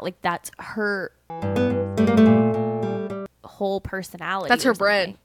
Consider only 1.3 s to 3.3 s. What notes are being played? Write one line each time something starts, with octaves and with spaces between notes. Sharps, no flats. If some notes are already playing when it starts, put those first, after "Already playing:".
Already playing: E3
G2
B3
G2
G3 A3
A#3
A3
A#2
A#2
G3
G3